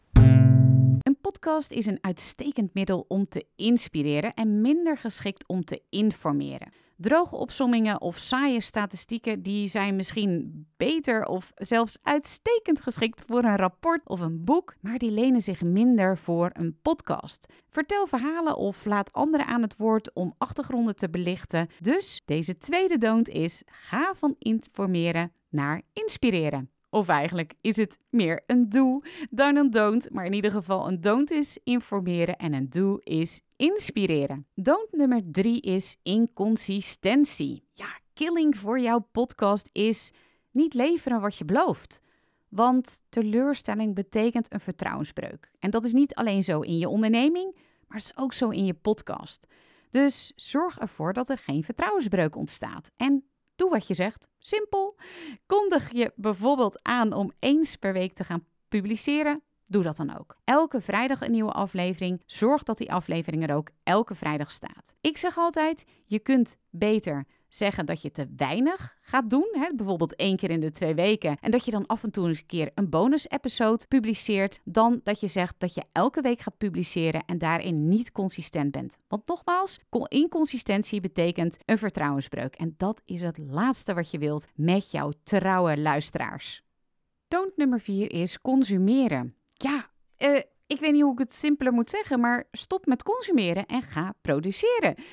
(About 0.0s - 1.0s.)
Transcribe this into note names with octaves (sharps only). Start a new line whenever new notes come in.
A2 C3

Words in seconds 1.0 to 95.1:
Podcast is een uitstekend middel om te inspireren en minder geschikt om te informeren. Droge opsommingen of saaie statistieken die zijn misschien beter of zelfs uitstekend geschikt voor een rapport of een boek, maar die lenen zich minder voor een podcast. Vertel verhalen of laat anderen aan het woord om achtergronden te belichten. Dus deze tweede don't is: ga van informeren naar inspireren. Of eigenlijk is het meer een do dan een don't. Maar in ieder geval een don't is informeren en een do is inspireren. Don't nummer drie is inconsistentie. Ja, killing voor jouw podcast is niet leveren wat je belooft. Want teleurstelling betekent een vertrouwensbreuk. En dat is niet alleen zo in je onderneming, maar is ook zo in je podcast. Dus zorg ervoor dat er geen vertrouwensbreuk ontstaat. En Doe wat je zegt. Simpel. Kondig je bijvoorbeeld aan om eens per week te gaan publiceren. Doe dat dan ook. Elke vrijdag een nieuwe aflevering. Zorg dat die aflevering er ook elke vrijdag staat. Ik zeg altijd: je kunt beter zeggen dat je te weinig gaat doen, hè, bijvoorbeeld één keer in de twee weken, en dat je dan af en toe eens een keer een bonus-episode publiceert, dan dat je zegt dat je elke week gaat publiceren en daarin niet consistent bent. Want nogmaals, inconsistentie betekent een vertrouwensbreuk en dat is het laatste wat je wilt met jouw trouwe luisteraars. Toont nummer vier is consumeren. Ja, uh, ik weet niet hoe ik het simpeler moet zeggen, maar stop met consumeren en ga produceren.